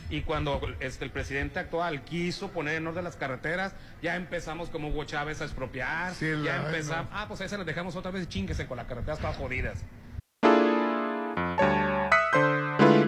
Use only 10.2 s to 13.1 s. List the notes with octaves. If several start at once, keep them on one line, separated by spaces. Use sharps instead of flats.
A#3 D4 E4 F4 G#4 A4
F2
D2 G3 C#5 A5
E5 D#6 E6 F#6 B6 C#7
D3 C5 C6 G6
D3 G#3 A3 E4 F4 B4